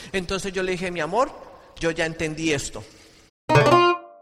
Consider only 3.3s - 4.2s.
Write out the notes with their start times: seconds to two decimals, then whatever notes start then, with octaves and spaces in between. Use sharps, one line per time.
3.49 D#4
3.55 D3
3.60 A3
3.66 D4
3.71 F4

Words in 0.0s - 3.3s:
Entonces yo le dije, mi amor, yo ya entendí esto.